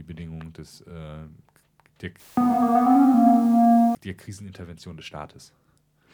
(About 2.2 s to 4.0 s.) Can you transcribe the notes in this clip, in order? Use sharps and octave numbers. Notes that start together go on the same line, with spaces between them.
B3
A#3
B3
A#3
B3
C4
C#4
C4
A#3